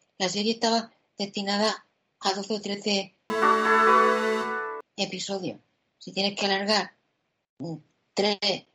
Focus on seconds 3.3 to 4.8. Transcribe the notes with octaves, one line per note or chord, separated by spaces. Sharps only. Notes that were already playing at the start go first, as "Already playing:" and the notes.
Already playing: A3 E4
D4 F#4
E4 A4
F#4 B4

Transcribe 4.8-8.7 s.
episodios. Si tienes que alargar 3,